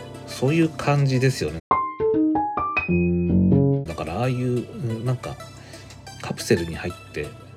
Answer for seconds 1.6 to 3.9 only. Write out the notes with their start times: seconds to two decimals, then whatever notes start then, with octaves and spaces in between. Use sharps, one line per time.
1.71 C6
2.00 A4
2.14 D#4
2.35 G#5
2.57 D6
2.77 D#7
2.89 F2
3.30 F#1
3.52 C#3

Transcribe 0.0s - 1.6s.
そういう感じですよね。